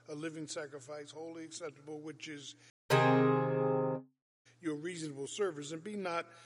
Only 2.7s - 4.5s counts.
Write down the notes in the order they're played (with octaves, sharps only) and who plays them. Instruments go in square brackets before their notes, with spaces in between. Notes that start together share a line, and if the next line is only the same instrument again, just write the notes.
[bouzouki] C3 D#3 C4 G#4